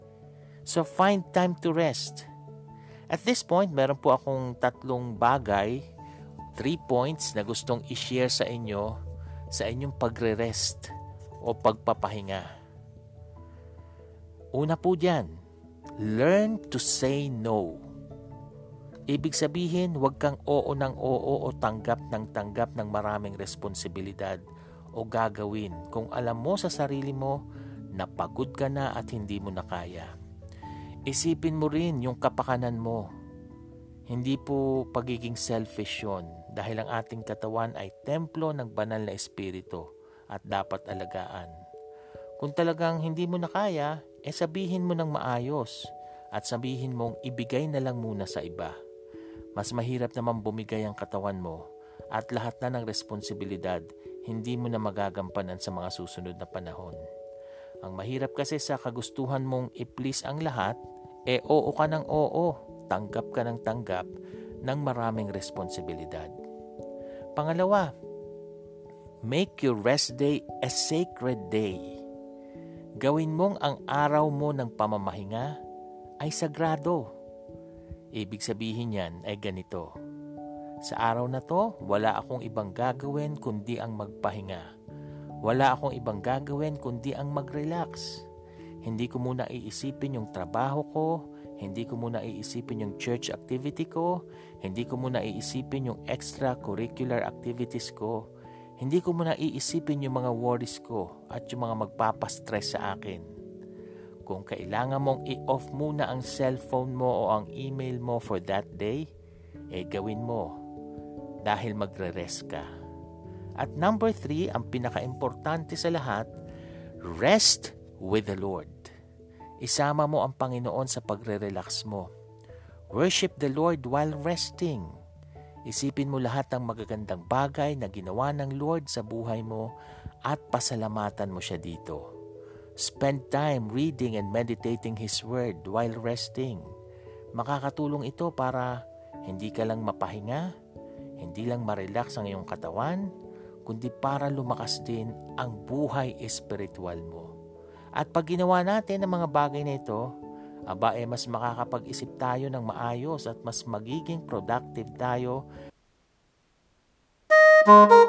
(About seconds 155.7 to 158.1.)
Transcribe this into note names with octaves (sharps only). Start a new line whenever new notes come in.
D#5
G#3
A#4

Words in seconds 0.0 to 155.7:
So find time to rest at this point, meron po akong tatlong bagay, three points na gustong i-share sa inyo sa inyong pagre-rest o pagpapahinga. Una po dyan, learn to say no. Ibig sabihin, huwag kang oo ng oo o tanggap ng tanggap ng maraming responsibilidad o gagawin kung alam mo sa sarili mo na pagod ka na at hindi mo na kaya. Isipin mo rin yung kapakanan mo. Hindi po pagiging selfish yun dahil ang ating katawan ay templo ng banal na espiritu at dapat alagaan. Kung talagang hindi mo na kaya, eh sabihin mo ng maayos at sabihin mong ibigay na lang muna sa iba. Mas mahirap naman bumigay ang katawan mo at lahat na ng responsibilidad hindi mo na magagampanan sa mga susunod na panahon. Ang mahirap kasi sa kagustuhan mong i-please ang lahat, e eh oo ka ng oo, tanggap ka ng tanggap ng maraming responsibilidad. Pangalawa, make your rest day a sacred day. Gawin mong ang araw mo ng pamamahinga ay sagrado Ibig sabihin yan ay ganito. Sa araw na to, wala akong ibang gagawin kundi ang magpahinga. Wala akong ibang gagawin kundi ang mag-relax. Hindi ko muna iisipin yung trabaho ko, hindi ko muna iisipin yung church activity ko, hindi ko muna iisipin yung extracurricular activities ko, hindi ko muna iisipin yung mga worries ko at yung mga magpapastress sa akin kung kailangan mong i-off muna ang cellphone mo o ang email mo for that day, eh gawin mo dahil magre-rest ka. At number three, ang pinaka-importante sa lahat, rest with the Lord. Isama mo ang Panginoon sa pagre-relax mo. Worship the Lord while resting. Isipin mo lahat ng magagandang bagay na ginawa ng Lord sa buhay mo at pasalamatan mo siya dito. Spend time reading and meditating His Word while resting. Makakatulong ito para hindi ka lang mapahinga, hindi lang ma-relax ang iyong katawan, kundi para lumakas din ang buhay espiritual mo. At pag ginawa natin ang mga bagay na ito, aba eh mas makakapag-isip tayo ng maayos at mas magiging productive tayo